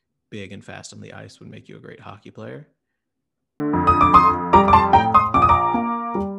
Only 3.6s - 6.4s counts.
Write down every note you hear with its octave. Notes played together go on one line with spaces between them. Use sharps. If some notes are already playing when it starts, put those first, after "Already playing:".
Already playing: D3 A3
F2
D#6
D6
F2 C6 D#6
G3 A#5 D6
D6
A5 C6
A2 G5 A#5
C6 D#6
A#1 D6
D#6
A#5 D6
A#3
G3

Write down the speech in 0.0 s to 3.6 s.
big and fast on the ice would make you a great hockey player?